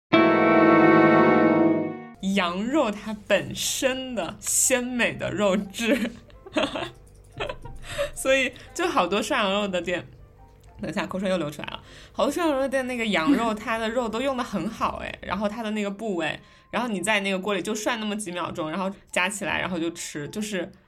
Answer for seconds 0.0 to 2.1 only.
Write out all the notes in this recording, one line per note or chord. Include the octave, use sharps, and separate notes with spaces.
G#2 D#3 E3 A3 A#3 D#4 E4 F#4